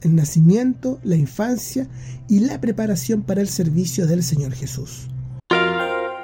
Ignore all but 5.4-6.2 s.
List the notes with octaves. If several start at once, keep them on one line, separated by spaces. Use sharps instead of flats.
F2 F4 F#4 A#4 D#5 F5
C5 G5 C6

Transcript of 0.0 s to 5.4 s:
el nacimiento, la infancia y la preparación para el servicio del Señor Jesús.